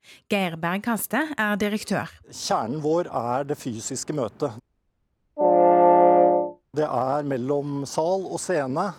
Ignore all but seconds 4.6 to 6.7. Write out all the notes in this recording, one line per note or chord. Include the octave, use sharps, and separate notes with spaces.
G#2 F3 D4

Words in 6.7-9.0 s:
Det er mellom sal og scene.